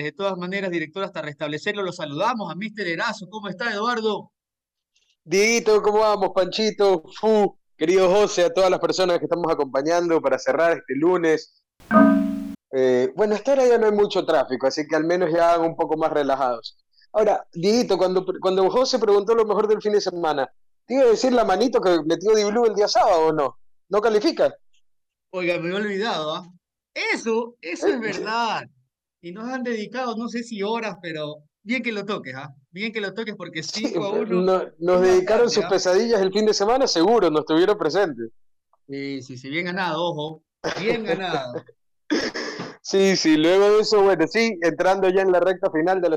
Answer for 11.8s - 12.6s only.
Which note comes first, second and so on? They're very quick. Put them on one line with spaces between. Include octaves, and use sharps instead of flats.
A3 G3 C#4